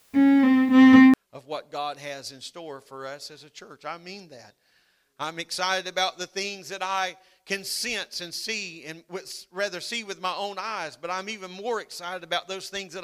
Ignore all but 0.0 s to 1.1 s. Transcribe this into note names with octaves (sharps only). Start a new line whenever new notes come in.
C#4
C4
C4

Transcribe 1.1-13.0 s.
of what God has in store for us as a church. I mean that. I'm excited about the things that I can sense and see, and rather see with my own eyes, but I'm even more excited about those things that